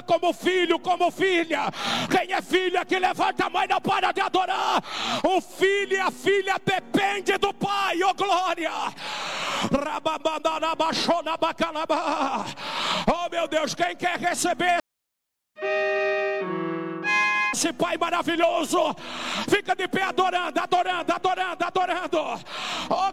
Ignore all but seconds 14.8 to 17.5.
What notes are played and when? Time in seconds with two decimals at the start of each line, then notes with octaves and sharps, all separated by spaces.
15.59 G4 D#5
16.44 E3 F#3
17.04 G#5 C6